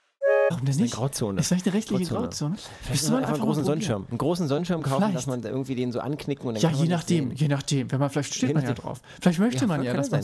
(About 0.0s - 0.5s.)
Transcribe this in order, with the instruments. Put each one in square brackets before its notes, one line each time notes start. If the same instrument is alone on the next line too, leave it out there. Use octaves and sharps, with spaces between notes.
[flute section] G#4 C#5 D#5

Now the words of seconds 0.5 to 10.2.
Warum Das ist denn eine nicht? Grauzone. Ist vielleicht eine rechtliche Grauzone. Grauzone? Vielleicht man einfach einen großen. Sonnenschirm. Einen großen Sonnenschirm kaufen, Vielleicht. dass man da irgendwie den so anknicken und dann Ja, je das nachdem, je nachdem. Wenn man vielleicht steht Je man ja drauf. Vielleicht möchte man ja, dass man.